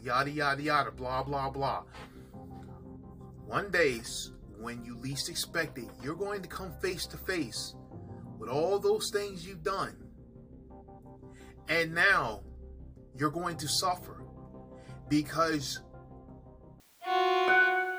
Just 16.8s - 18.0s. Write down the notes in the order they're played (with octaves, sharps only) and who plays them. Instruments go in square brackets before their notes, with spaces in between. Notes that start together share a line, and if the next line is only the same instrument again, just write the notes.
[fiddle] F4 F#4
[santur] F#5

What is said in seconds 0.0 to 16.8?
yada, yada, yada, blah, blah, blah. One day, when you least expect it, you're going to come face to face with all those things you've done. And now you're going to suffer because